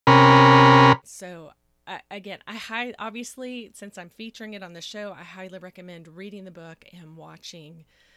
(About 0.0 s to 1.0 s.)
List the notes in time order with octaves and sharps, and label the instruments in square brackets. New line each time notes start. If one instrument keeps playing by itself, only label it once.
[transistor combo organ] C3 C#4 A#4 B5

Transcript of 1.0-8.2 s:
So uh, again, I high obviously since I'm featuring it on the show, I highly recommend reading the book and watching